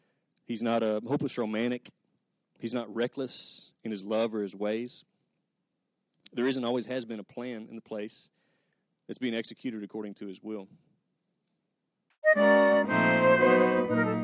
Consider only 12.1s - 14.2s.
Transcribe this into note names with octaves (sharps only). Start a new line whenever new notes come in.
D#5
G#3 C#4 F#4 A#4 D5
A#2 F3 A3 C4 D#4 C5
F#3 B3 D#4 F#4 B4
A#2 F#3 A#3 D#4 B4
A#4
A4